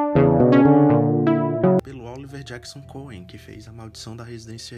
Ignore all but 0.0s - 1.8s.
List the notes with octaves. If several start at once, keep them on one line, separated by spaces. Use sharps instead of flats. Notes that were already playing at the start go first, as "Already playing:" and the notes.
Already playing: D4
E2 C#3
B2
C#4
D3
A#2
E4
C#3 F#3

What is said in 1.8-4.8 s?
pelo Oliver Jackson Cohen, que fez A Maldição da Residência